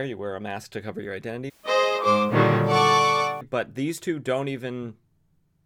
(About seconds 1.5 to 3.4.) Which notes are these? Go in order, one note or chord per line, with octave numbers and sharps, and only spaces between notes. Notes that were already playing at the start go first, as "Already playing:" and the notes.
G#4 C5 D#5
G#2 G#3 C5 D6
A#2 D3 D#3 F#3 G3
A4 D5 F#5 C#6 D6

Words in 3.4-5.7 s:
But these two don't even,